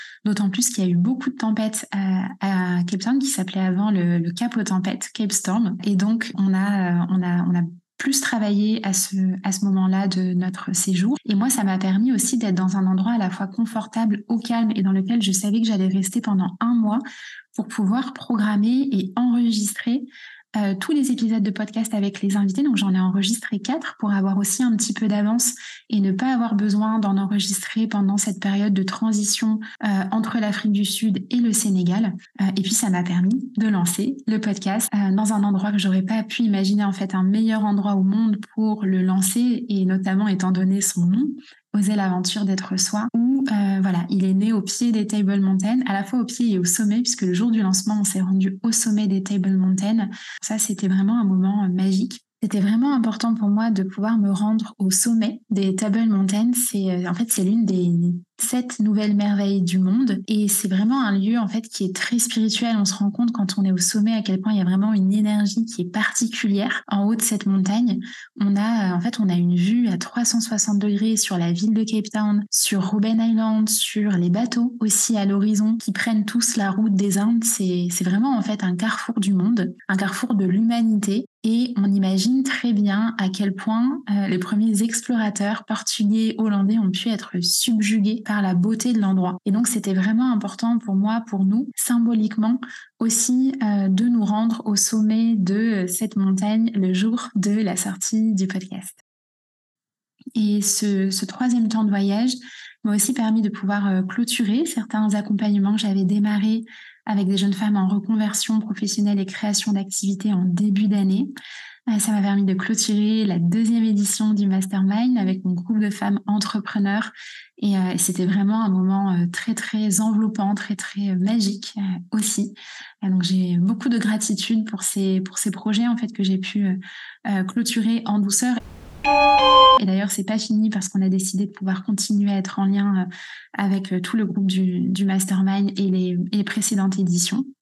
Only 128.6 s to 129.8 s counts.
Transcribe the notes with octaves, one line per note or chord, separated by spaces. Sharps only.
D4 G#5
C5 C6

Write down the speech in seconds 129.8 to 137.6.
Et d'ailleurs, c'est pas fini parce qu'on a décidé de pouvoir continuer à être en lien avec tout le groupe du, du Mastermind et les, et les précédentes éditions